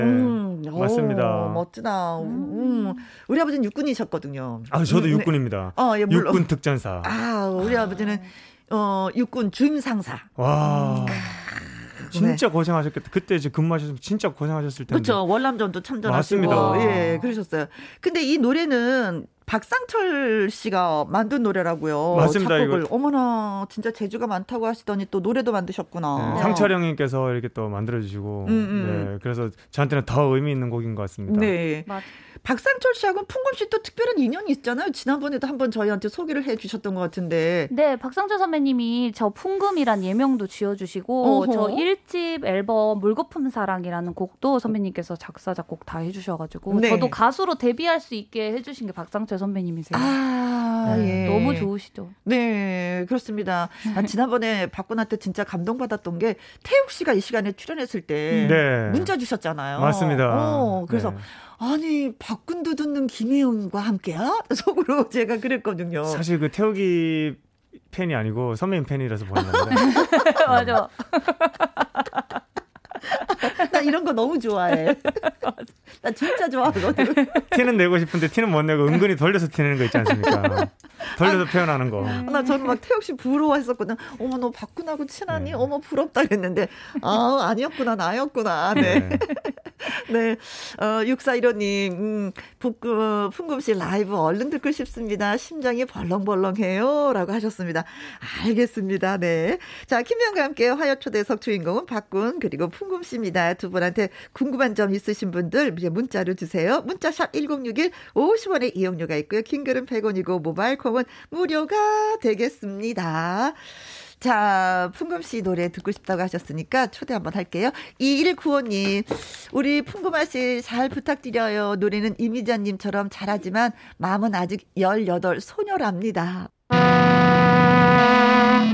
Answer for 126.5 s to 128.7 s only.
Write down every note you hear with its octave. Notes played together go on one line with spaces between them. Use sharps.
D2 F3 B3
A3 F5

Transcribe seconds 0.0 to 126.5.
음, 맞습니다. 오, 멋지다. 음. 우리 아버지는 육군이셨거든요. 아, 저도 음, 네. 육군입니다. 어, 예, 물론. 육군 특전사. 아, 우리 아버지는 어, 육군 주임상사. 와. 음. 진짜 네. 고생하셨겠다. 그때 이제 근무하셨으면 진짜 고생하셨을 텐데. 그렇죠. 월남전도 참전하시고. 맞습니다. 예, 그러셨어요. 근데 이 노래는 박상철 씨가 만든 노래라고요. 맞습니다. 작곡을. 이거. 어머나 진짜 재주가 많다고 하시더니 또 노래도 만드셨구나. 네, 상철 형님께서 이렇게 또 만들어주시고, 음, 음. 네, 그래서 저한테는 더 의미 있는 곡인 것 같습니다. 네. 맞. 박상철 씨하고는 풍금 씨도 특별한 인연이 있잖아요. 지난번에도 한번 저희한테 소개를 해 주셨던 것 같은데. 네, 박상철 선배님이 저 풍금이란 예명도 지어주시고, 어허. 저 1집 앨범 물거품 사랑이라는 곡도 선배님께서 작사, 작곡 다 해주셔가지고, 네. 저도 가수로 데뷔할 수 있게 해주신 게 박상철 선배님이세요. 아, 네, 예. 너무 좋으시죠. 네, 그렇습니다. 아, 지난번에 박군한테 진짜 감동받았던 게 태욱 씨가 이 시간에 출연했을 때 네. 문자 주셨잖아요. 맞습니다. 어, 그래서 네. 아니 박군도 듣는 김혜영과 함께야? 속으로 제가 그랬거든요. 사실 그 태욱이 팬이 아니고 선배님 팬이라서 보는 건데. 맞아. 나 이런 거 너무 좋아해. 나 진짜 좋아하거든. 티는 내고 싶은데 티는 못 내고 은근히 돌려서 티내는 거 있지 않습니까? 돌려서 아, 표현하는 거. 나 저는 막 태욱 씨 부러워했었거든. 어머 너 박군하고 친하니? 네. 어머 부럽다 그랬는데 아 아니었구나 나였구나. 네. 네. 네. 어 6415님 음, 북구 풍금 씨 라이브 얼른 듣고 싶습니다. 심장이 벌렁벌렁해요 라고 하셨습니다. 알겠습니다. 네. 자 김명과 함께 화요 초대석 주인공은 박군 그리고 풍금 씨입니다. 두 분한테 궁금한 점 있으신 분들 문자로 주세요. 문자샵 1061 50원의 이용료가 있고요. 킹글은 100원이고 모바일 콩은 무료가 되겠습니다. 자, 풍금 씨 노래 듣고 싶다고 하셨으니까 초대 한번 할게요. 2195님, 우리 풍금아 씨 잘 부탁드려요. 노래는 이미자님처럼 잘하지만 마음은 아직 18 소녀랍니다.